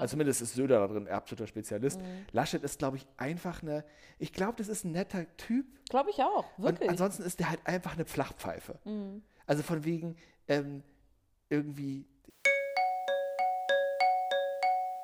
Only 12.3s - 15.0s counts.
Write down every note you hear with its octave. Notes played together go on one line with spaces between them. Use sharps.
C#5 C#7
F#5
C#5
F#5
C#5
F#5
C#5
F#5